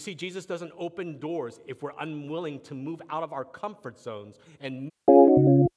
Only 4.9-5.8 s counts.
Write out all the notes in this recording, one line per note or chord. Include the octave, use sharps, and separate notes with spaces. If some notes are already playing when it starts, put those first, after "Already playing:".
C#4 F4 G#4
D#4 F#4
C#3
C#4 F4